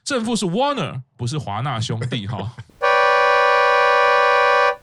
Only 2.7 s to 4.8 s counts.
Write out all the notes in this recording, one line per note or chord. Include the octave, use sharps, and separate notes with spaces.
B4 C#5 D5 G5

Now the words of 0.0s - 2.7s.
正副是 Warner，不是华纳兄弟 哈。